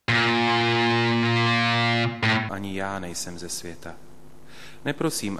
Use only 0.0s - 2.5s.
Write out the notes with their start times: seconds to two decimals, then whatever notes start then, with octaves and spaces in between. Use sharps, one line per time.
0.09 A#2
2.23 A2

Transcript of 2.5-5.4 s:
ani já nejsem ze světa. Neprosím,